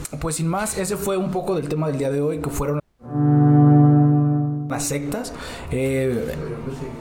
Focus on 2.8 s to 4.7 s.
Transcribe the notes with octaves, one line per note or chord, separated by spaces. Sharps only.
B2 D3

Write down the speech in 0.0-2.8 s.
pues sin más, ese fue un poco del tema del día de hoy, que fueron